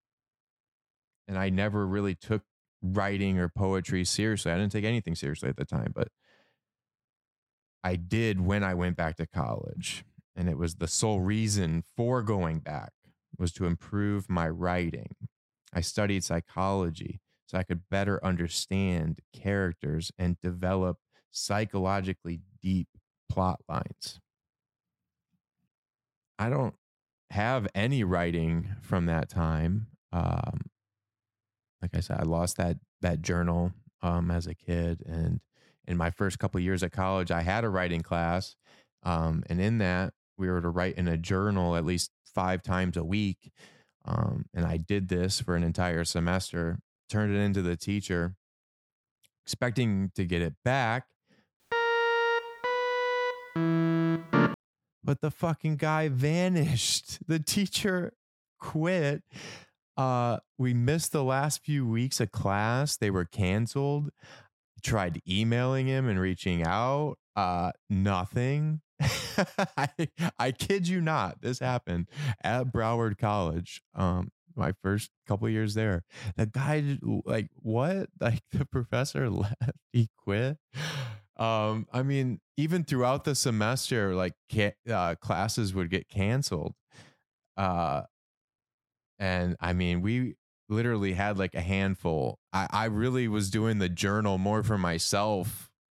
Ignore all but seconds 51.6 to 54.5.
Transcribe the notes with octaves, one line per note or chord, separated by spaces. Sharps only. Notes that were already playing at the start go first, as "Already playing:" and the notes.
A#4
B4
E3
C#3 F3 A3 A#3 D4